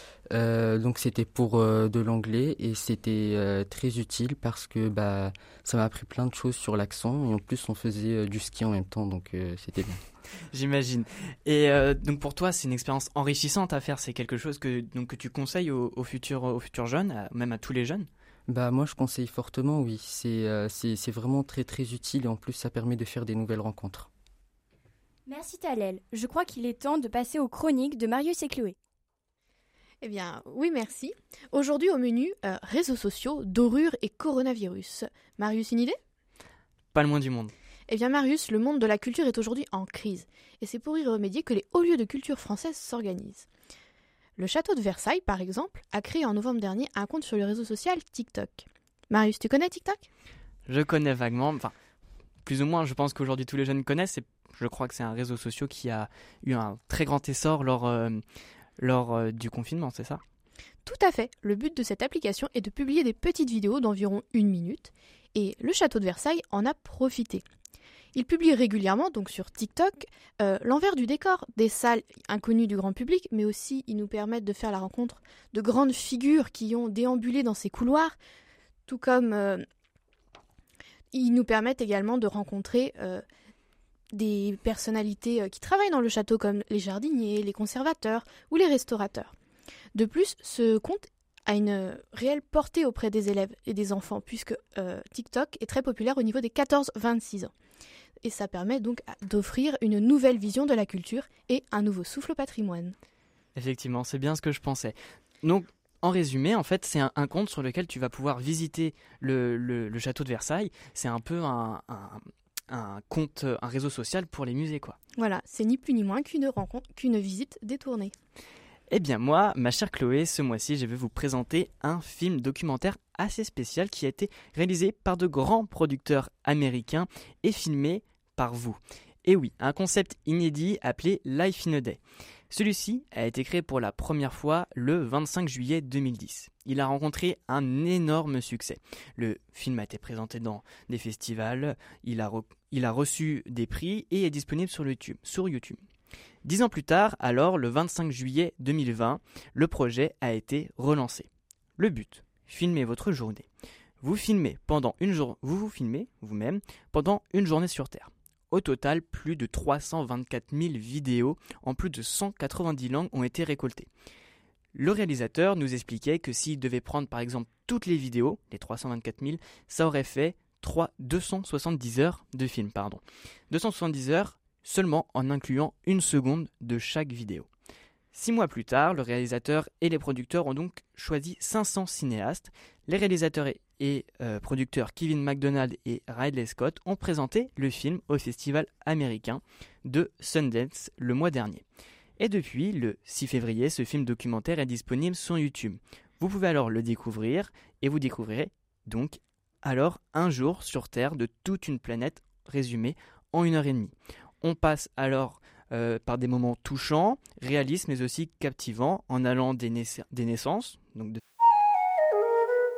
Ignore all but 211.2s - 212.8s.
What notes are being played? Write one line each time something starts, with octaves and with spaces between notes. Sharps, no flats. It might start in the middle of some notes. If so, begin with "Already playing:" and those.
A#5
G#5
F#5
D#5
G#4
A#4
B4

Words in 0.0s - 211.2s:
Euh, donc c'était pour euh, de l'anglais et c'était euh, très utile parce que bah ça m'a appris plein de choses sur l'accent et en plus on faisait du ski en même temps donc c'était bien. J'imagine. Et donc pour toi c'est une expérience enrichissante à faire, c'est quelque chose que donc que tu conseilles aux, futurs aux futurs jeunes, même à tous les jeunes? Bah moi je conseille fortement oui, c'est c'est vraiment très très utile et en plus ça permet de faire des nouvelles rencontres. Merci Talel, je crois qu'il est temps de passer aux chroniques de Marius et Chloé. Eh bien, oui, merci. Aujourd'hui au menu, réseaux sociaux, dorure et coronavirus. Marius, une idée? Pas le moins du monde. Eh bien Marius, le monde de la culture est aujourd'hui en crise, et c'est pour y remédier que les hauts lieux de culture française s'organisent. Le château de Versailles, par exemple, a créé en novembre dernier un compte sur le réseau social TikTok. Marius, tu connais TikTok? Je connais vaguement, enfin, plus ou moins, je pense qu'aujourd'hui tous les jeunes connaissent, je crois que c'est un réseau social qui a eu un très grand essor lors, euh, euh, du confinement, c'est ça? Tout à fait. Le but de cette application est de publier des petites vidéos d'environ une minute, et le château de Versailles en a profité. Il publie régulièrement, donc sur TikTok, euh, l'envers du décor des salles inconnues du grand public, mais aussi ils nous permettent de faire la rencontre de grandes figures qui ont déambulé dans ces couloirs, tout comme euh, ils nous permettent également de rencontrer euh, des personnalités qui travaillent dans le château comme les jardiniers, les conservateurs ou les restaurateurs. De plus, ce compte a une réelle portée auprès des élèves et des enfants, puisque TikTok est très populaire au niveau des 14-26 ans et ça permet donc d'offrir une nouvelle vision de la culture et un nouveau souffle au patrimoine. Effectivement, c'est bien ce que je pensais. Donc, en résumé, en fait, c'est un, compte sur lequel tu vas pouvoir visiter le, château de Versailles. C'est un peu un, un, compte, un réseau social pour les musées, quoi. Voilà, c'est ni plus ni moins qu'une rencontre, qu'une visite détournée. Eh bien moi, ma chère Chloé, ce mois-ci, je vais vous présenter un film documentaire assez spécial qui a été réalisé par de grands producteurs américains et filmé par vous. Et oui, un concept inédit appelé Life in a Day. Celui-ci a été créé pour la première fois le 25 juillet 2010. Il a rencontré un énorme succès. Le film a été présenté dans des festivals, il a, reçu des prix et est disponible. Sur YouTube. Dix ans plus tard, alors le 25 juillet 2020, le projet a été relancé. Le but, filmer votre journée. Vous filmez pendant une journée, vous filmez vous-même pendant une journée sur Terre. Au total, plus de 324 000 vidéos en plus de 190 langues ont été récoltées. Le réalisateur nous expliquait que s'il devait prendre par exemple toutes les vidéos, les 324 000, ça aurait fait 3, 270 heures de film. Pardon. 270 heures seulement en incluant une seconde de chaque vidéo. Six mois plus tard, le réalisateur et les producteurs ont donc choisi 500 cinéastes. Les réalisateurs et, euh, producteurs Kevin McDonald et Ridley Scott ont présenté le film au festival américain de Sundance le mois dernier. Et depuis le 6 février, ce film documentaire est disponible sur YouTube. Vous pouvez alors le découvrir et vous découvrirez donc alors un jour sur Terre de toute une planète résumée en une heure et demie. On passe alors euh, par des moments touchants, réalistes mais aussi captivants, en allant des, naissances, donc de